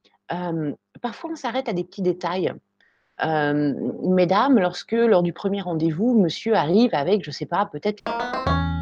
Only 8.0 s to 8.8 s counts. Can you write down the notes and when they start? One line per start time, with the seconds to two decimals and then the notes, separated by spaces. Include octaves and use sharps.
8.06 A#3
8.20 B3
8.33 C4
8.46 E2 C#4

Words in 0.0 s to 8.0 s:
Euh, parfois, on s'arrête à des petits détails. Euh, mesdames, lorsque lors du premier rendez-vous, monsieur arrive avec, je ne sais pas, peut-être